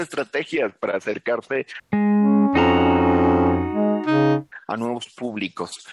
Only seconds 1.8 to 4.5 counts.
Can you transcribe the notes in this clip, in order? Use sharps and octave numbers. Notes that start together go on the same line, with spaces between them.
G#3
C#4
F2 D#4 F#4 A#5
G#3
C#3 D#4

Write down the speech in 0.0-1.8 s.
estrategias para acercarse